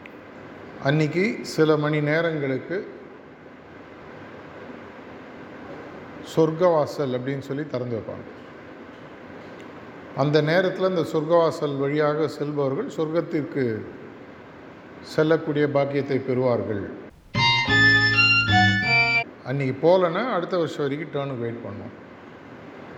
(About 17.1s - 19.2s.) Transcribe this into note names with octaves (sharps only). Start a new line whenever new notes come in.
B2 F4 A#5 C6
A1 C#4 G#4 A6
F6
G#1 G2 F#5 A6
C3 A#3 D7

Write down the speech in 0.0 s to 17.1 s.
அன்னைக்கு சில மணி நேரங்களுக்கு சொர்க்கவாசல் அப்படின்னு சொல்லி திறந்து வைப்பாங்க. அந்த நேரத்தில் இந்த சொர்க்கவாசல் வழியாக செல்பவர்கள் சொர்க்கத்திற்கு செல்லக்கூடிய பாக்கியத்தை பெறுவார்கள்.